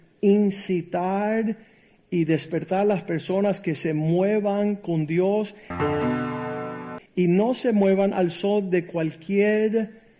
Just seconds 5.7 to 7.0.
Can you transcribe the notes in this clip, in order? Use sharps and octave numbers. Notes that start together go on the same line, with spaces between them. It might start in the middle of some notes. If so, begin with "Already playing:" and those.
Already playing: F2 F3
D3
B2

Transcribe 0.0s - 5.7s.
incitar y despertar a las personas que se muevan con Dios